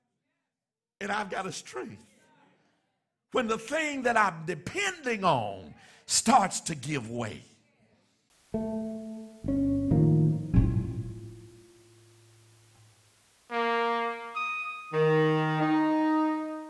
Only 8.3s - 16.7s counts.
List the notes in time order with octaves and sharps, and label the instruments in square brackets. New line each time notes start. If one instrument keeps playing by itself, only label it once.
[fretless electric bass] A3
G1 C#4
A2 D#3 F3 A#3
[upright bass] A2 F4
[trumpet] A#3
D#6
[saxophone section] D#3
D#4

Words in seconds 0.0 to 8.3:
and I've got a strength. When the thing that I'm depending on starts to give way,